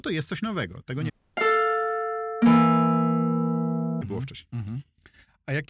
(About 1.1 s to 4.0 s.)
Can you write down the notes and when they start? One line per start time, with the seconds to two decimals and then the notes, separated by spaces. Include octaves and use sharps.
1.37 A4 F5
2.42 E3 A#3